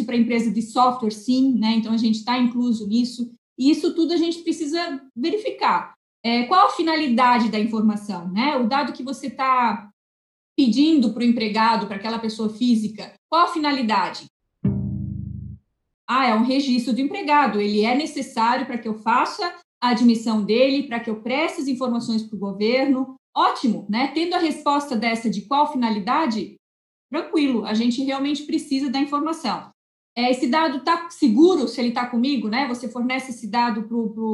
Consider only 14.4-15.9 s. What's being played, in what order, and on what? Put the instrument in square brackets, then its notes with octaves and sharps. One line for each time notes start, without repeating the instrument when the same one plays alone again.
[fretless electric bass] D#2 G#2 C3 G3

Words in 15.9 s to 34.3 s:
Ah, é um registro do empregado, ele é necessário para que eu faça a admissão dele, para que eu preste as informações para o governo. Ótimo, né? Tendo a resposta dessa de qual finalidade, tranquilo, a gente realmente precisa da informação esse dado está seguro se ele está comigo, né? Você fornece esse dado